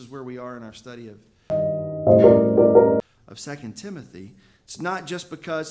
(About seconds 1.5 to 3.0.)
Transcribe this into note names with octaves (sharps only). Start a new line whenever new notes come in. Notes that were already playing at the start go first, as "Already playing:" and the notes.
Already playing: G2 D#3 D#5
A2 G3 C5 D#5
A#4 D5
A#4 D5
G4 A#4